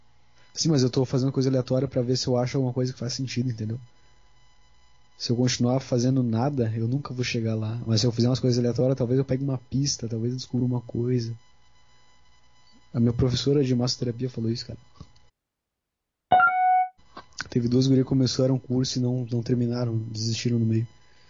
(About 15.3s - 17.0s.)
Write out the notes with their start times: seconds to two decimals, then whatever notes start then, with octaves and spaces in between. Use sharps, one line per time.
16.32 F#5
16.40 F6
16.47 F#5